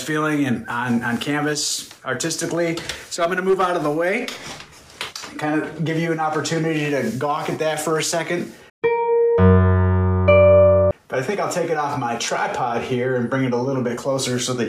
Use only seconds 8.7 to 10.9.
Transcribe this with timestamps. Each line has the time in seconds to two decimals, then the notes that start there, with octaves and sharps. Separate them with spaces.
8.84 A#4
9.38 F#2
10.28 D5